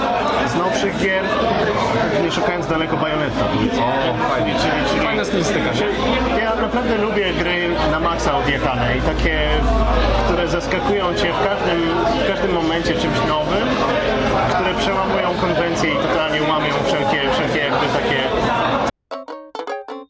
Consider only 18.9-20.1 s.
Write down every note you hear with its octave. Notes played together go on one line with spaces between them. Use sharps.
C4 C#5 E5
D#4 B4 C#5
E3 A4
G#4 C#5 G5
C4 C#4 A4